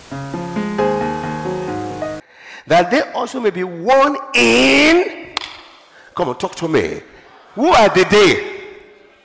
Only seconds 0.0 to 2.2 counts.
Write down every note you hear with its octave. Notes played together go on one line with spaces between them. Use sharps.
C#3
F3
G#3
D#2 G#4 C5
D#2
D#2
F#3
G#2
D#3
D#5